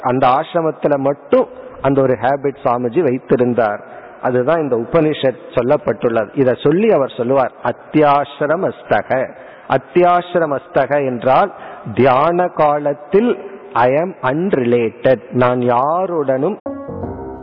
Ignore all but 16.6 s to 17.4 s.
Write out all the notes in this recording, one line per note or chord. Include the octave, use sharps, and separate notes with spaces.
C#4
F#1
C2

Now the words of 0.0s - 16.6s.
அந்த ஆசிரமத்துல மட்டும் அந்த ஒரு ஹேபிட் சாமிஜி வைத்திருந்தார். அதுதான் இந்த உபனிஷத் சொல்லப்பட்டுள்ளது. இதை சொல்லி அவர் சொல்லுவார் அத்தியாசிரமஸ்தக. அத்தியாசிரமஸ்தக என்றால் தியான காலத்தில் ஐ எம் அன்ரிலேட்டட் நான் யாருடனும்